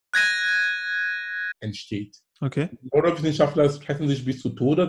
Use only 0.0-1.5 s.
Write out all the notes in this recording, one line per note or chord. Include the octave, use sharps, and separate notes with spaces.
F#6 G#6 A#6 D#7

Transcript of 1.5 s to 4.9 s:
entsteht? Okay. Neurowissenschaftler sprechen sich bis zu Tode.